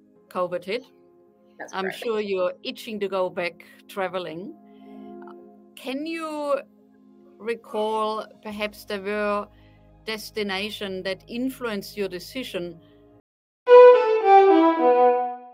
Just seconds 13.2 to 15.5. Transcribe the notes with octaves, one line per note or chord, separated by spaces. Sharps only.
B4
A4
G4
E4
B3